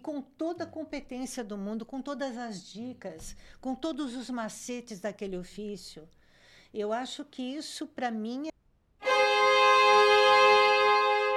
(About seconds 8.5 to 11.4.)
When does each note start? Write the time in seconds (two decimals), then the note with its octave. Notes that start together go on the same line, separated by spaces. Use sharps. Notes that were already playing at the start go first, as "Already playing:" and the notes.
9.05 G#4 C5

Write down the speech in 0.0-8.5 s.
com toda a competência do mundo, com todas as dicas, com todos os macetes daquele ofício. Eu acho que isso, para mim,